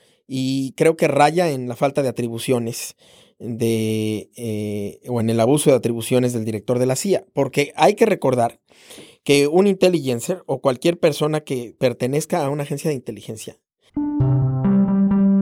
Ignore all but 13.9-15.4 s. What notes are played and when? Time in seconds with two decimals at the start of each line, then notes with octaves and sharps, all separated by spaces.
13.97 D4
14.20 C3
14.41 C3
14.65 G3
14.88 G3
15.11 G3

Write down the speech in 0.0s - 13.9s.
y creo que raya en la falta de atribuciones de, eh, o en el abuso de atribuciones del director de la CIA, porque hay que recordar que un intelligencer o cualquier persona que pertenezca a una agencia de inteligencia